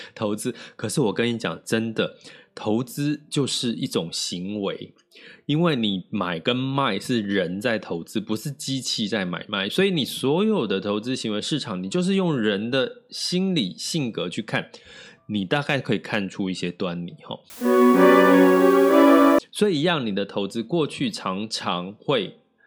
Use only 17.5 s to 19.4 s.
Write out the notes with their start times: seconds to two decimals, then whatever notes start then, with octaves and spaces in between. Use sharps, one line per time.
17.61 B3 F#4 C#5
17.94 F#3 C#4 G4 B4 D5
18.26 C#4 F#4 C#5
18.57 C#4 G4 C#5
18.89 C#4 E4 B4 D5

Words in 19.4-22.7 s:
所以一样，你的投资过去常常会